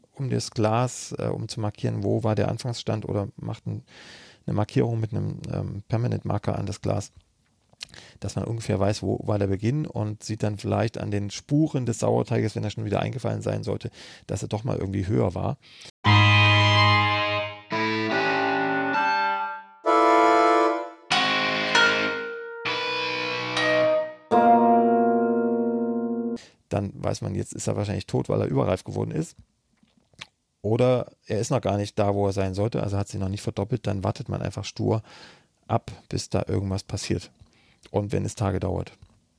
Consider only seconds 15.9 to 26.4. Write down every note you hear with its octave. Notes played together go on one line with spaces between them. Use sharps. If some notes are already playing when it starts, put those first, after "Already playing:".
G#2 G#3 D#4 B5 C6
A3 E4
C#4 D4 G4
G3 A5
E4 F4 A4 B4 D5 E5
G#3 C4 F#4
A#4 F#6
B1 B4
D#4
B2 A#3 F4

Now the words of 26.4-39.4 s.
Dann weiß man, jetzt ist er wahrscheinlich tot, weil er überreif geworden ist. Oder er ist noch gar nicht da, wo er sein sollte, also hat sich noch nicht verdoppelt, dann wartet man einfach stur ab, bis da irgendwas passiert. Und wenn es Tage dauert.